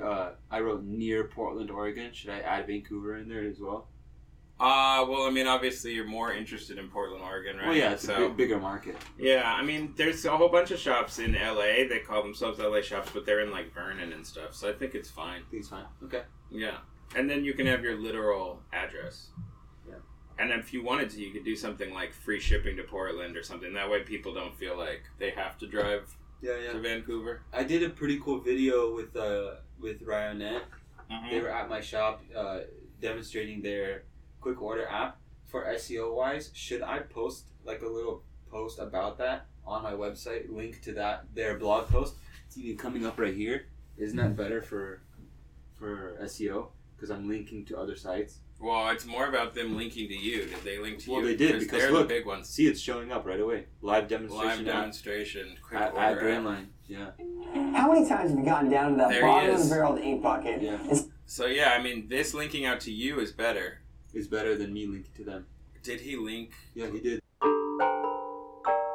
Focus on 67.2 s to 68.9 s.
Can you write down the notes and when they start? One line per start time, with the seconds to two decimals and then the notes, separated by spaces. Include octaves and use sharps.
67.42 D4 G4 A4 A#5 B5 D6
67.79 B4 C5 G5 G#5 A#5 C6
68.04 A#4 B5
68.65 A#4 D5 G5 A#5 C#6 E6